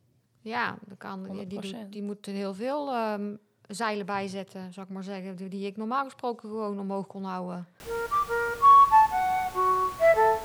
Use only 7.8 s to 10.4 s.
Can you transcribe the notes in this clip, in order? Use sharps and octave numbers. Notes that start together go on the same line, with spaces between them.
A#4
D6
A#4
C#6
A5
F#5
F#4
E5
A4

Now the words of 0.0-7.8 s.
Ja, kan, die, die, 100%. doet, die moet heel veel ehm, zeilen bijzetten, zou ik maar zeggen. Die ik normaal gesproken gewoon omhoog kon houden.